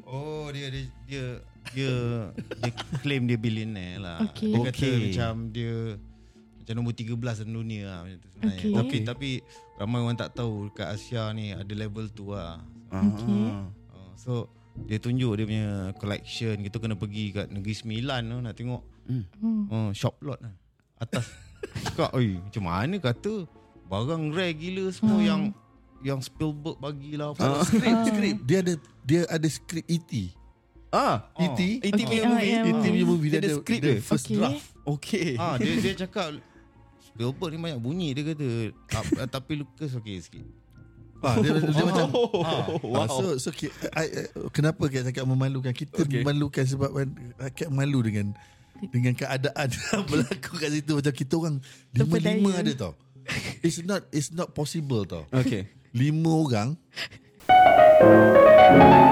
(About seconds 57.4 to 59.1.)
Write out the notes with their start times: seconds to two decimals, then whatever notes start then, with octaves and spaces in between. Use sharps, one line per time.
57.49 F#5
57.66 F5
57.78 D#5
58.00 A2 F#3 A3 C5
58.35 C#5
58.46 D#5
58.58 F#5
58.69 F2 C#3 F#3 A3
58.80 G#5
58.91 A5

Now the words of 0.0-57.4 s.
Oh dia dia dia dia, dia claim dia billionaire lah. Okay. Dia kata Okay. macam dia macam nombor 13 dalam dunia lah macam tu sebenarnya. Okay. Tapi tapi ramai orang tak tahu dekat Asia ni ada level tu lah. Okay. Uh, so dia tunjuk dia punya collection Kita kena pergi kat Negeri Sembilan tu Nak tengok hmm. uh, Shop lot lah Atas Cakap oi macam mana kata Barang rare gila semua Hmm. yang Yang Spielberg bagilah Ah. Skrip, skrip. Dia ada dia ada skrip E.T. Ah, E.T. E.T. punya Okay. movie. E.T. yeah. punya movie dia Dia ada skrip dia dia. first Okay. draft. Okay. Ah dia dia cakap Spielberg ni banyak bunyi dia kata ah, Tapi Lucas okey sikit Ah, dia, dia macam Oh, wow. so so ki- I, I, kenapa kita cakap memalukan? Kita Okay. memalukan sebab rakyat malu dengan dengan keadaan yang berlaku kat situ macam kita orang lima Terpedaya. lima ada tau. It's not it's not possible tau. Okay. Lima orang